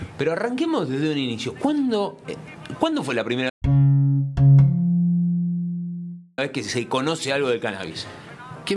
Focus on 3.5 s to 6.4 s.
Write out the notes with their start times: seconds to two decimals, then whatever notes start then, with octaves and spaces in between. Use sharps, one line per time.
3.64 C#3
4.37 C#3
4.59 F3